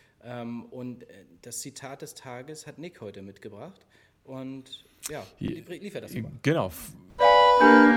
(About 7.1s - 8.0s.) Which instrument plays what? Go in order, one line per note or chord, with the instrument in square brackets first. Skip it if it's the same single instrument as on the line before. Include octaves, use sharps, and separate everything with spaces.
[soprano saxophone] B4 [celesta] D5 F5 G#5 [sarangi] B5
[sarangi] A#3 [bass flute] D4 [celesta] G4 G#5 G6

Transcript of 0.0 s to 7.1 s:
ähm, und äh, das Zitat des Tages hat Nick heute mitgebracht und ja, liefert das mal. Genau,